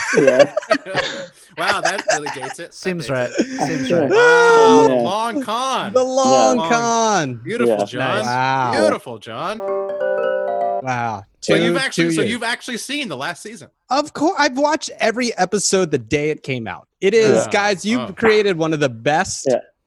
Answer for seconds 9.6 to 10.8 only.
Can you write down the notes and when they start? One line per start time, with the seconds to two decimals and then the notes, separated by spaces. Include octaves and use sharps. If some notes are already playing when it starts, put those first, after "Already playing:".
Already playing: G3
9.68 G4
9.89 D5
10.00 G3 C5
10.18 A#4
10.23 C5
10.48 F5
10.61 F5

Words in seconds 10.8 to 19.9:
Wow. So you've actually, so you've actually seen the last season. Of course, I've watched every episode the day it came out. It is, Yeah. guys, you've Oh. created one of the best Yeah.